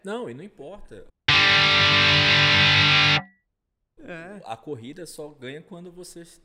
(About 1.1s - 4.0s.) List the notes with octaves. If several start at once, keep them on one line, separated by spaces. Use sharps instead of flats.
D3 G3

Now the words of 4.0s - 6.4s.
É. A corrida só ganha quando você